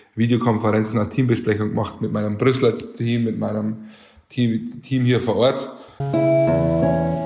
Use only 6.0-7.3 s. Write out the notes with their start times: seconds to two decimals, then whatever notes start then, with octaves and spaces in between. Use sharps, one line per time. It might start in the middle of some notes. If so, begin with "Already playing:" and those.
Already playing: C#3
6.13 E4
6.47 E2
6.82 C#4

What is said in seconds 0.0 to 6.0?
Videokonferenzen als Teambesprechung gemacht mit meinem Brüsseler Team, mit meinem Team, Team hier vor Ort.